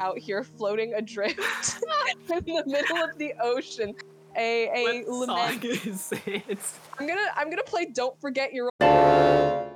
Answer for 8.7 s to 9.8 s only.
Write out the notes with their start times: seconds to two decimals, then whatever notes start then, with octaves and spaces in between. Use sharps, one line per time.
8.81 D2 C#3 C4 F4 D5 F5 A5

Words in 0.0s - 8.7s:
out here floating adrift in the middle of the ocean. A a What lament. song is it? I'm gonna I'm gonna play "Don't Forget Your